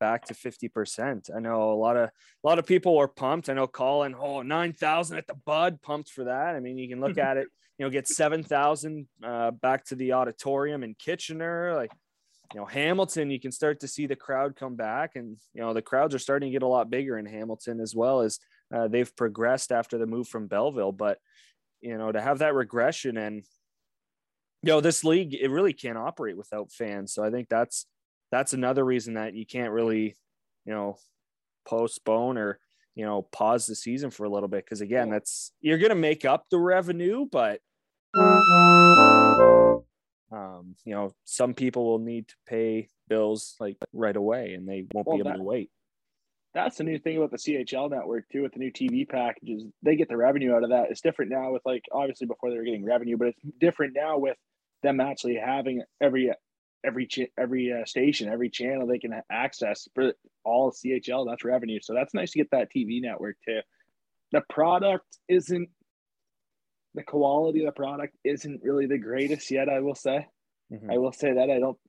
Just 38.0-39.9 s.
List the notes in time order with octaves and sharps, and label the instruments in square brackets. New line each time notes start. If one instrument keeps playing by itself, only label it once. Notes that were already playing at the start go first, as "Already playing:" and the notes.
[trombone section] F#3 G#3 [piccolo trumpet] E6
[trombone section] F3
A2 C4 D4
A#1 D4 C5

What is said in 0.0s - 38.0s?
back to 50%. I know a lot of a lot of people were pumped. I know Colin, oh, 9,000 at the bud, pumped for that. I mean, you can look at it, you know, get 7,000 uh, back to the auditorium in Kitchener, like you know, Hamilton, you can start to see the crowd come back and you know, the crowds are starting to get a lot bigger in Hamilton as well as uh, they've progressed after the move from Belleville, but you know, to have that regression and you know this league it really can't operate without fans. So i think that's that's another reason that you can't really you know postpone or you know pause the season for a little bit. Because again that's you're going to make up the revenue but